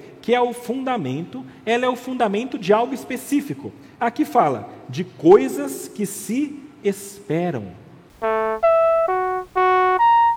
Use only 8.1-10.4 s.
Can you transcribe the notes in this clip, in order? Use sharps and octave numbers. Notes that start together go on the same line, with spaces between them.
A3
E5
F#4
F#4
A#5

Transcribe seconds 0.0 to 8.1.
que é o fundamento, ela é o fundamento de algo específico. Aqui fala de coisas que se esperam.